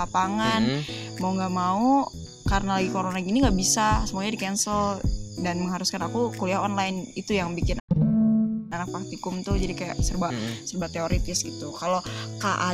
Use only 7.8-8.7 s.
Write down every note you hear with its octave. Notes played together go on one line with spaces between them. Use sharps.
F3
D#3
A3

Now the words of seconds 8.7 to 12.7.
anak praktikum tuh jadi kayak serba hmm. serba teoritis gitu. Kalau Kak